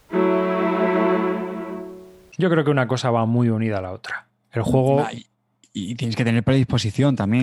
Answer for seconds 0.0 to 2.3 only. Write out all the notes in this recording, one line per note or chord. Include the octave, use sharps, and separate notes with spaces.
F#3 A3 E4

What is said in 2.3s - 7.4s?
Yo creo que una cosa va muy unida a la otra. El juego... Ah, y, y tienes que tener predisposición también.